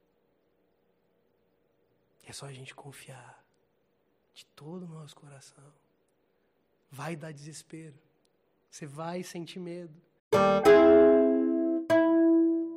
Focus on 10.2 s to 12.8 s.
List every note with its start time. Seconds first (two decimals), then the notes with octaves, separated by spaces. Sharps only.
10.33 D#2 G3 A4
10.65 C4 E4 G#4
11.90 E4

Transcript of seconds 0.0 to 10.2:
É só a gente confiar de todo o nosso coração. Vai dar desespero. Você vai sentir medo.